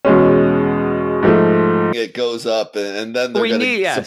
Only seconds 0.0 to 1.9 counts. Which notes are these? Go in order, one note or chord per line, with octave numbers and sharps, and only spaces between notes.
E2 B2 G#3 C#4
G#2 F3 A3